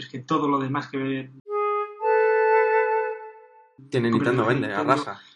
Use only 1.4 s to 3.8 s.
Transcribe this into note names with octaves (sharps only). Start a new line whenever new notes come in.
G#4
A4 B4 A5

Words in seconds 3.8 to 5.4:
Tiene Nintendo vende, arrasa.